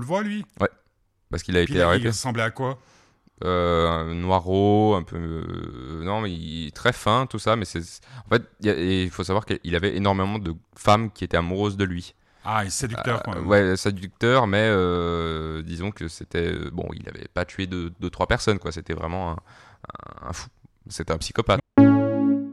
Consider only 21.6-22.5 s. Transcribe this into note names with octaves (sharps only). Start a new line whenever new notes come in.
A2 C#4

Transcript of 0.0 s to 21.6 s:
le voit, lui? Parce qu'il a Puis été il, arrêté. il ressemblait à quoi? Euh, un noiro, un peu euh, non mais il très fin tout ça, mais c'est en fait il faut savoir qu'il avait énormément de femmes qui étaient amoureuses de lui. Ah, il est séducteur, quand Euh, même. ouais, séducteur, mais euh, disons que c'était euh, bon, il avait pas tué deux, deux trois personnes quoi. C'était vraiment un, un- un fou. C'était un psychopathe.